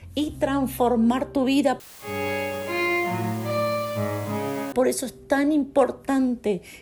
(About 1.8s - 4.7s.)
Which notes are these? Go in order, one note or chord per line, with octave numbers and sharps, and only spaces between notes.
G2 G#4 C#5
F4
A2 F#3
D5
G#2
C#3 G#3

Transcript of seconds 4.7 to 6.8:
Por eso es tan importante